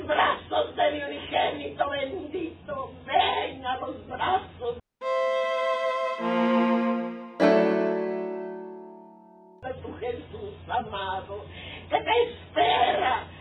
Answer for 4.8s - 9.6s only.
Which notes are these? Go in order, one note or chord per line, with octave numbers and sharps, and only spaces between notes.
C5 E5
F3 A#3
F#3 A3 A#3 D4 E4